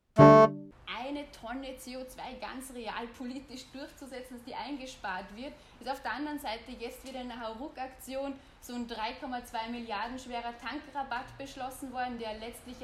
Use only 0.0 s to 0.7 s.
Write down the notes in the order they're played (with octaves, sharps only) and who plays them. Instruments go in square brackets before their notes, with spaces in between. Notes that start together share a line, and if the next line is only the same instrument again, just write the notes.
[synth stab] D3 G3 D4 [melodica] A3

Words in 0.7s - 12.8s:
eine Tonne CO2 ganz real politisch durchzusetzen, dass die eingespart wird, ist auf der anderen Seite jetzt wieder eine Hauruck-Aktion so ein 3,2 Milliarden schwerer Tankrabatt beschlossen worden, der letztlich